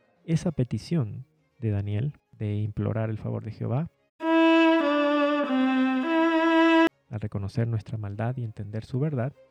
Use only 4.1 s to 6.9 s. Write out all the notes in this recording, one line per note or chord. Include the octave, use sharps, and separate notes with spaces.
E4
D4
C4
E4